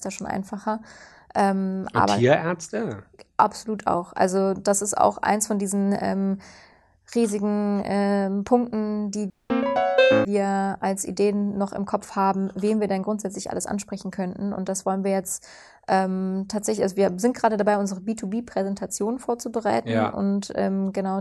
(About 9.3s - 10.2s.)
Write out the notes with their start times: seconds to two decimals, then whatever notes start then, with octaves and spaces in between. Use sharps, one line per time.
9.50 A#3 C4
9.63 C#5 B5
9.76 C#5 E5 F#5
9.98 C5
10.11 A2 C#4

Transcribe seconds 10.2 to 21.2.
wir als Ideen noch im Kopf haben, wen wir denn grundsätzlich alles ansprechen könnten. Und das wollen wir jetzt ähm, tatsächlich, also wir sind gerade dabei, unsere B2B-Präsentation vorzubereiten ja. und ähm, genau